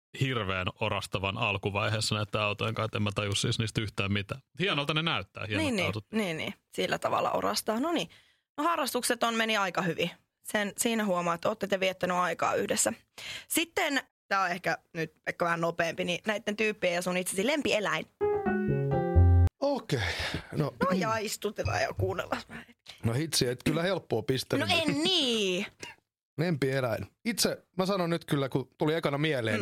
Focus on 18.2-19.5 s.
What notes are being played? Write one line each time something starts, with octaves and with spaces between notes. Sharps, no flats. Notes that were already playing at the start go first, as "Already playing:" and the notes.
G#4
G4
G#3 F#4
C#3
F3 G4
F2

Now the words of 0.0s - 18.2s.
hirveän orastavan alkuvaiheessa näiden autojen kanssa, että en mä taju siis niistä yhtään mitään. Hienolta ne näyttää, hienot Niin, niin, autot. niin, niin, sillä tavalla orastaa. No niin, no harrastukset on meni aika hyvin. Sen, siinä huomaa, että olette te viettänyt aikaa yhdessä. Sitten, tämä on ehkä nyt ehkä vähän nopeampi, niin näiden tyyppien ja sun itsesi lempieläin.